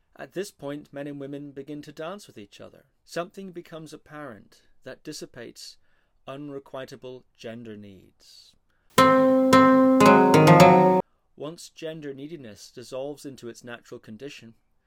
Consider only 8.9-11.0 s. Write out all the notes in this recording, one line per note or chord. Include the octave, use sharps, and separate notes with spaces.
C4
C4
G#3
F#3
D#3
F3
F#3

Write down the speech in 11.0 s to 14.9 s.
Once gender neediness dissolves into its natural condition,